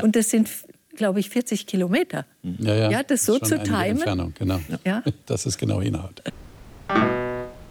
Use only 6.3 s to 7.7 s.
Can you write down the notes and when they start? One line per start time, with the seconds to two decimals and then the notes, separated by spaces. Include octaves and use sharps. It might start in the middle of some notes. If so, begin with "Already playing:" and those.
6.89 G3
6.95 A2
7.01 B2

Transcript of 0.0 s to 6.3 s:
Und das sind, glaube ich, 40 Kilometer. Ja, ja. ja das so zu timen. Entfernung, genau. Ja. Das ist genau. Mhm.